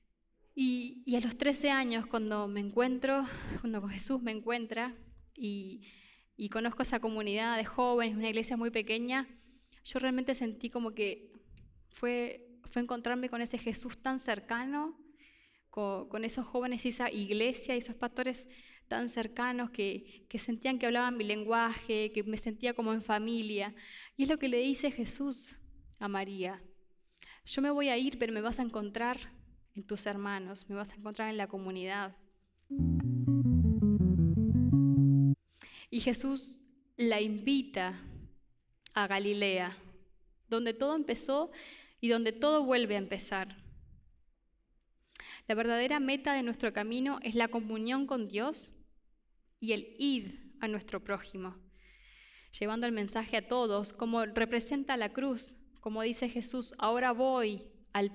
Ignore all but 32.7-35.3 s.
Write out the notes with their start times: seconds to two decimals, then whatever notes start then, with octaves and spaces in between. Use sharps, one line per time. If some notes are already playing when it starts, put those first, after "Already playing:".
Already playing: C#4
32.79 E2
33.03 B2
33.27 B2 C#4
33.45 B3
33.52 E2
33.64 A3
33.76 F#1
33.82 G#3
34.00 E2 F#3
34.18 E3
34.24 F#1
34.37 A3
34.48 F#1
34.55 B3
34.73 C#3 C#4
34.97 C#3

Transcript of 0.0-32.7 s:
Y, a los 13 años, cuando me encuentro, cuando Jesús me encuentra y, y conozco esa comunidad de jóvenes, una iglesia muy pequeña, yo realmente sentí como que fue, fue encontrarme con ese Jesús tan cercano, con, esos jóvenes y esa iglesia y esos pastores tan cercanos que, que sentían que hablaban mi lenguaje, que me sentía como en familia. Y es lo que le dice Jesús a María. Yo me voy a ir, pero me vas a encontrar en tus hermanos, me vas a encontrar en la comunidad.